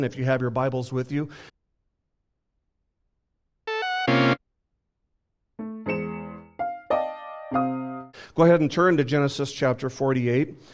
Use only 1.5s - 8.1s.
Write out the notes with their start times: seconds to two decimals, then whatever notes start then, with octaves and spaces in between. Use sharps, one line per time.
3.67 A4
3.82 F#5
4.07 C3 A#3 C#4 F4
5.59 A3
5.86 E2 G#3 C5 C#7 E7
6.59 F5
6.90 D5 D#5 F5 G5 A5
7.51 C3 C4 F5 D#6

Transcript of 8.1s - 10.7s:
go ahead and turn to Genesis chapter 48.